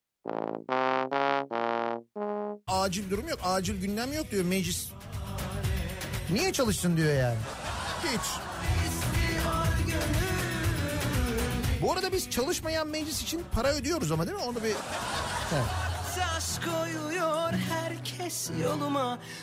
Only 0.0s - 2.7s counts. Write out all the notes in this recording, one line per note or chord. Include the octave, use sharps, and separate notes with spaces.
A1
C3
C#3
A#2
G#3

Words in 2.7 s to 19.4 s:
acil durum yok. Acil gündem yok diyor meclis. Niye çalışsın diyor yani. Hiç. Bu arada biz çalışmayan meclis için para ödüyoruz ama değil mi? Onu bir... Evet. Koyuyor herkes yoluma